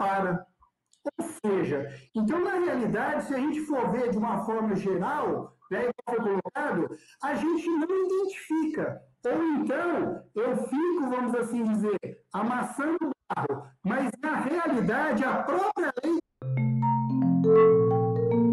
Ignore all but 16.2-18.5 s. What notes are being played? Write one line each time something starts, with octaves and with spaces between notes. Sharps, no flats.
C3
A3
A#5
C4
F3
A4
C#6
A#2
G5
A#4
A#3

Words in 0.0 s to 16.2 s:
para. Ou seja, então, na realidade, se a gente for ver de uma forma geral, né, foi colocado, a gente não identifica. Ou então, eu fico, vamos assim dizer, amassando o barro, mas na realidade, a própria lei